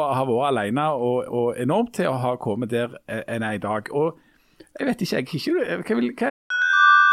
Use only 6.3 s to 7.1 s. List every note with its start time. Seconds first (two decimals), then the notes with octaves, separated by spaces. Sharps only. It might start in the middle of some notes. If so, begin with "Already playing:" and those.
6.50 F#6
6.62 G6
6.73 D6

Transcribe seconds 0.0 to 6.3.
å ha vært alene og, og enormt til å ha kommet der en er i dag. Og jeg vet ikke, jeg, ikke hva, vil, hva